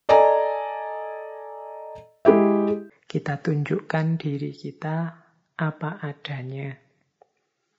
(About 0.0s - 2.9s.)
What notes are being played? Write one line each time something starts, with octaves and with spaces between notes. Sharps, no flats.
A4 D5 D#5 G#5 A#5
G#3 E4 G4 E5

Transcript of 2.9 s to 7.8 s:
kita tunjukkan diri kita apa adanya.